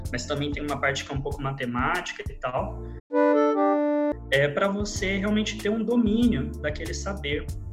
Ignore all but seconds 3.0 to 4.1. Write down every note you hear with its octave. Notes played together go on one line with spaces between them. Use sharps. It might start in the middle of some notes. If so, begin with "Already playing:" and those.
D4 B4
A4
D4 G4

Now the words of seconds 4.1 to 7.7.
é para você realmente ter um domínio daquele saber,